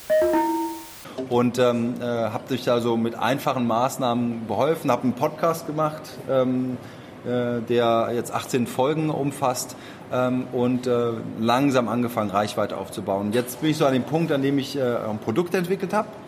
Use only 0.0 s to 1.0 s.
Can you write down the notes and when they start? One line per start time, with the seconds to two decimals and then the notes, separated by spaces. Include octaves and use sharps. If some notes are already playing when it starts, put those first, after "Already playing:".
0.10 D#5
0.22 F4
0.33 E4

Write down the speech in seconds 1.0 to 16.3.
und ähm, äh, habe dich da so mit einfachen Maßnahmen beholfen, habe einen Podcast gemacht, ähm, äh, der jetzt 18 Folgen umfasst ähm, und äh, langsam angefangen, Reichweite aufzubauen. Jetzt bin ich so an dem Punkt, an dem ich äh, ein Produkt entwickelt habe.